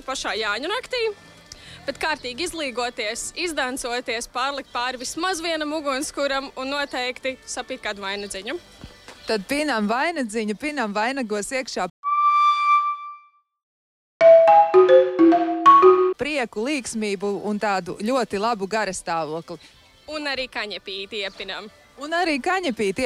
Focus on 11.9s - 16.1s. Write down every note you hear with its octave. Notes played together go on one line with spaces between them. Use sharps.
D6
E5
G#5
F#4
C5
E4
F5
C#6
F#4